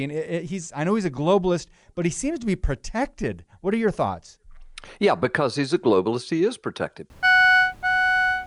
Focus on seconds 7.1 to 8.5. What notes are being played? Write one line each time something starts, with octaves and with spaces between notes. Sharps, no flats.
F#5
F#5